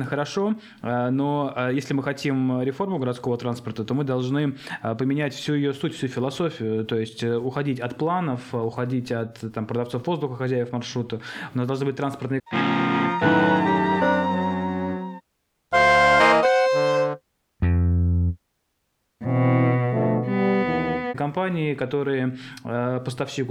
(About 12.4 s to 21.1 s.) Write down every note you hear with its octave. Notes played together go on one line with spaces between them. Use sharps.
A2 C#3 F3 A#5
F#2 A2 D#3 B4
G4
C4 D4
F#3
D2 C5 F5 C6
E3 A#3 D#5
C5 F#5
D3
F2
B2 E3 C4
D3 F3 A3
G3 B3
D#2 E3